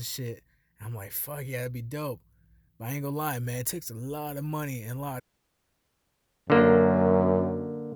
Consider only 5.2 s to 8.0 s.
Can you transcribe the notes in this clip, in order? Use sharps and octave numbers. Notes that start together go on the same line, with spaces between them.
F#2 D3 A#3